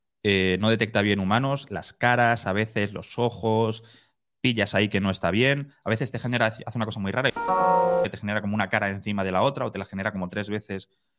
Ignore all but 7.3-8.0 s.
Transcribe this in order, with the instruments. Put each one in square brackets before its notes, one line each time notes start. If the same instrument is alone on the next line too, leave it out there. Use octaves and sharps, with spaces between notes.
[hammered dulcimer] A#4
F#3
F3